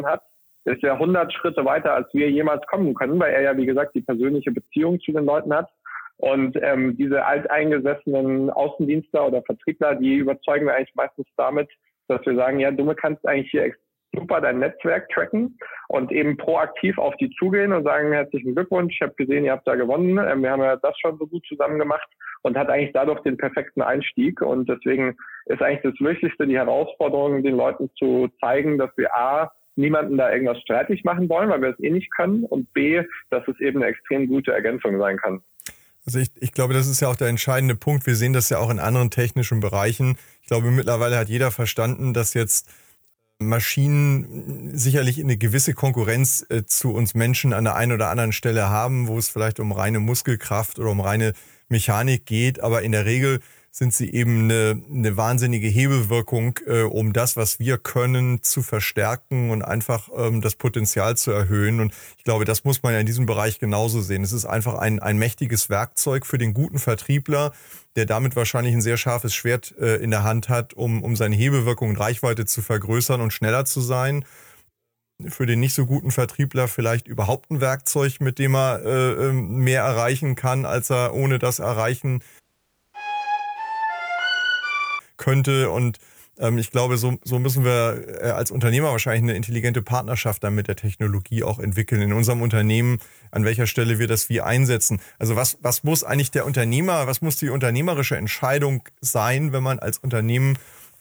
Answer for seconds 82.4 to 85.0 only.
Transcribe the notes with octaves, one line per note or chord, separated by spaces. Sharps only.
G#5
A5
F5
F#6
D6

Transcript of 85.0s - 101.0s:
könnte. Und ich glaube, so, so müssen wir äh, als Unternehmer wahrscheinlich eine intelligente Partnerschaft dann mit der Technologie auch entwickeln. In unserem Unternehmen, an welcher Stelle wir das wie einsetzen. Also was, was muss eigentlich der Unternehmer, was muss die unternehmerische Entscheidung sein, wenn man als Unternehmen